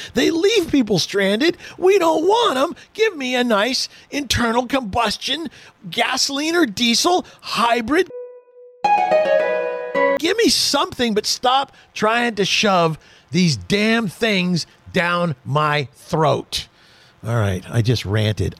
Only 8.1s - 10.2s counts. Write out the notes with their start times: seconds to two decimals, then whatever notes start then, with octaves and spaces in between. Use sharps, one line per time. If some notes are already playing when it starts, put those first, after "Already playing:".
Already playing: B4
8.84 G#5
8.98 F#5
9.11 D#5
9.25 C#5
9.39 B4
9.95 C#4 B4 C#5